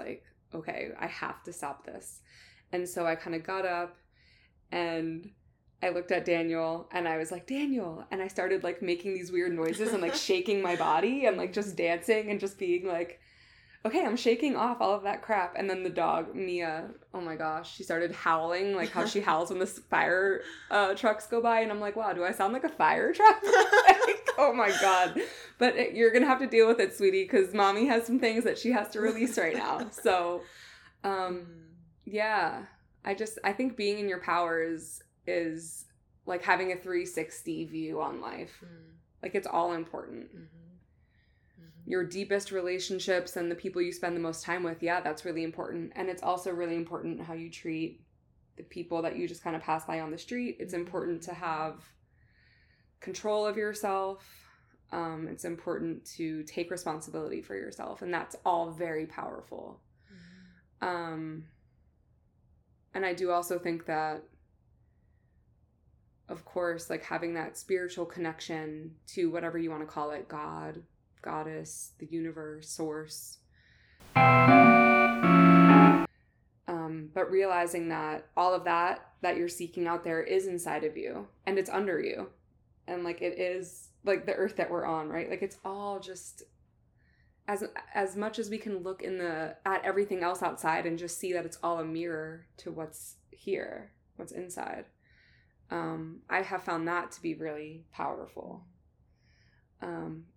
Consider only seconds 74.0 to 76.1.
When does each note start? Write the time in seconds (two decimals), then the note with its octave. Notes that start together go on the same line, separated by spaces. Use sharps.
74.16 E2 B2 E5 G5 C6
74.48 C4 F#4 D5 F5
74.64 A#3
75.23 F3 C#4 E4
75.68 D4 F#4 G#4